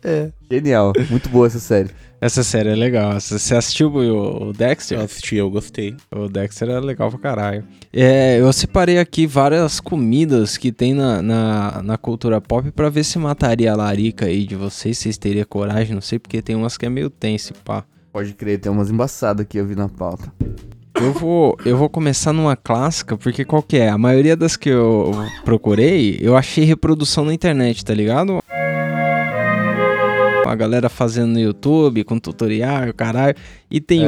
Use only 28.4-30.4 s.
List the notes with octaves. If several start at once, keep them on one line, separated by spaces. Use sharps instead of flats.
D#3 A#3 C#5 F5
C#5 F5
A#2 F3 G#3 C5 D#5
G#4 C5